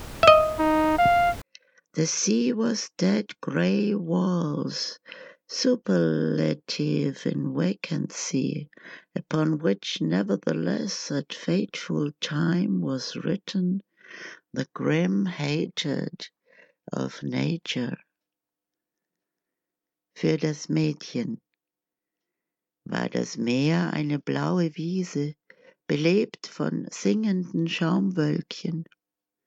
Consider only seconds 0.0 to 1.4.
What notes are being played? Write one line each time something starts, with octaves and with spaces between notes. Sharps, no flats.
D#5 E5
D#4
F5